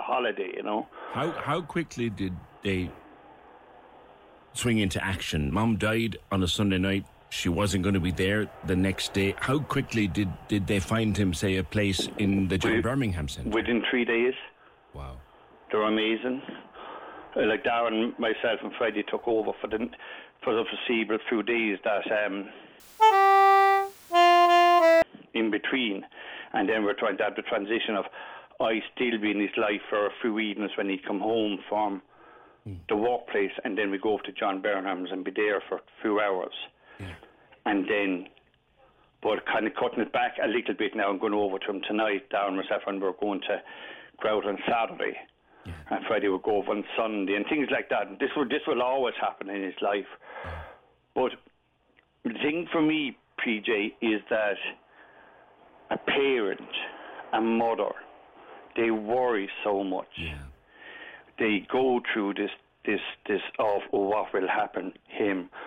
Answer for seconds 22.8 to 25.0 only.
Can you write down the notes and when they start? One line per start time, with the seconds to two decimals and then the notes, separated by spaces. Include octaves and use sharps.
23.01 A4
23.11 G4
24.13 F4
24.47 F4
24.80 E4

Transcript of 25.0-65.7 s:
in between, and then we're trying to have the transition of I still be in his life for a few evenings when he come home from hmm. the workplace, and then we go to John Burnham's and be there for a few hours, and then. But kind of cutting it back a little bit now and going over to him tonight, Darren, myself, and we're going to out on Saturday and Friday we'll go over on Sunday and things like that. This will this will always happen in his life. But the thing for me, PJ, is that a parent, a mother, they worry so much. Yeah. They go through this this this of oh, what will happen him?